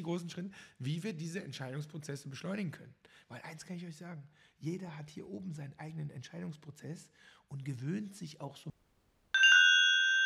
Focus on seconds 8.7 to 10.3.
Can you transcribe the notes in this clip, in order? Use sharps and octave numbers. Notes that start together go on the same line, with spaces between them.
G6
F7
F#6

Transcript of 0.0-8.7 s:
großen Schritten, wie wir diese Entscheidungsprozesse beschleunigen können. Weil eins kann ich euch sagen, jeder hat hier oben seinen eigenen Entscheidungsprozess und gewöhnt sich auch so